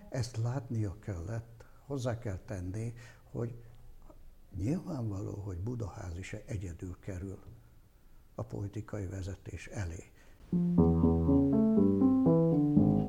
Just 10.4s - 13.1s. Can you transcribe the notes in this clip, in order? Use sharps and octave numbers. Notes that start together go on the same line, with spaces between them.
F3
E2
E2
C#3
A3
G2
C4
E3
D3
G#1